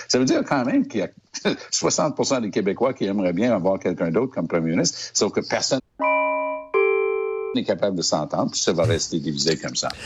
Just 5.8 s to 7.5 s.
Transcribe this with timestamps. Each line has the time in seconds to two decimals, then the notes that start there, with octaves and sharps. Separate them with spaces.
5.99 C#4 D#5 B5 C6 D7
6.74 G4 A4 C6 D7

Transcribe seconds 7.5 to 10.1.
n'est capable de s'entendre, puis ça va rester divisé comme ça.